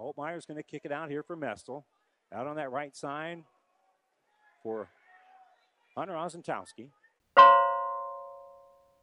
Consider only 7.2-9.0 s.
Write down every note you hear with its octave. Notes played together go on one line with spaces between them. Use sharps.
C5 C#5 F5 A#5 C6